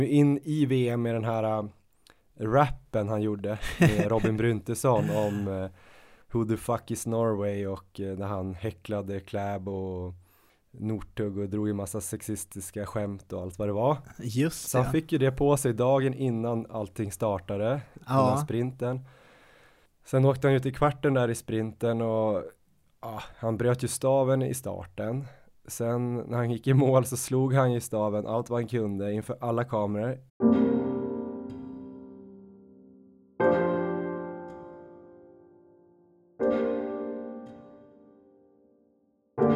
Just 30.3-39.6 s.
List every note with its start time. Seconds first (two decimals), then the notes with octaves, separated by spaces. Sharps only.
30.40 C3 G3 A#3 D4 G4
33.40 F3 D4 G4 C5
36.39 A#3 D4 G4 C5
39.38 D3 A#3 D4 G4